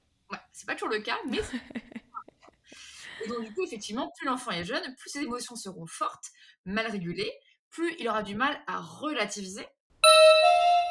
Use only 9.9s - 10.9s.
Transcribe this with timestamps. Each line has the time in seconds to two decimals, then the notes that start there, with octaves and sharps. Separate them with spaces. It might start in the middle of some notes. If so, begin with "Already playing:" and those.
10.04 D#5 E6
10.42 F5